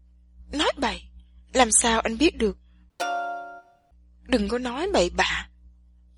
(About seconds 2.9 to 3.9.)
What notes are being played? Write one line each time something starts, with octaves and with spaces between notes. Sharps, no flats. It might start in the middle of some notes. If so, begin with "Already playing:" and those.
F#3 D4 F5